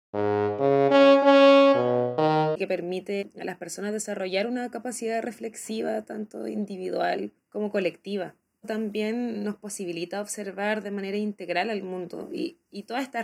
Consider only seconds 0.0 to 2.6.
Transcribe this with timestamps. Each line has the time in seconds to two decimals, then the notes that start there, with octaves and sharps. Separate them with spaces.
0.14 G#2
0.59 C#3
0.91 C#4
1.23 C#4
1.75 B2
2.18 D#3